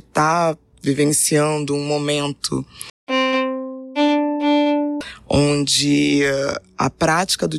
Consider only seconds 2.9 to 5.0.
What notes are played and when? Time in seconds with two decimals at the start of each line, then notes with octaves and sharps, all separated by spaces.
3.09 C4
3.96 D4
4.41 D4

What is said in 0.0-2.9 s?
está vivenciando um momento